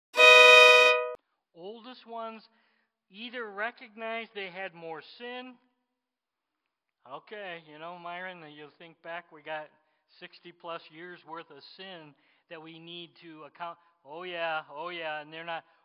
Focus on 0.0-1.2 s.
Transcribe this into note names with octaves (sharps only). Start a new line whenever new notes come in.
B4 D#5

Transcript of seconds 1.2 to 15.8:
Oldest ones either recognize they had more sin. Okay, you know, Myron, you'll think back, we got 60 plus years worth of sin that we need to account. Oh, yeah, oh, yeah, and they're not.